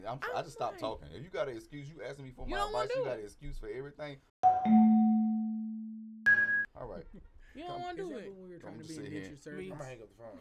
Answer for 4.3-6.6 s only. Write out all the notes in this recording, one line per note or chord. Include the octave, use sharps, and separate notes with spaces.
F#5
A3
G#6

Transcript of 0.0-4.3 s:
I'm, I'm i just stopped like- talking. If you got an excuse, you asking me for my don't advice. You got it. an excuse for everything.